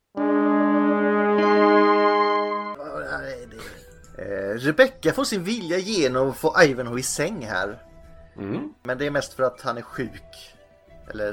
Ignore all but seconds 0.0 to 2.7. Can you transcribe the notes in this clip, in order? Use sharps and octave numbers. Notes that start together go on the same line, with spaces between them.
G#3 D4
D#4 D#5 C6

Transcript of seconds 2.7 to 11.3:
vad är det? Eh, Rebecca får sin vilja igenom och får Ivanhoe i säng här. Men det är mest för att han är sjuk. Eller